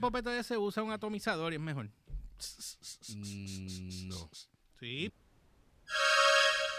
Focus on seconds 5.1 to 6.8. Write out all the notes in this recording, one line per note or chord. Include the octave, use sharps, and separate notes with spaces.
C#5 D#5 E6 F6 G6 G#6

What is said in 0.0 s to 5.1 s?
popeto ese, usa un atomizador y es mejor. Mm, no. Sí,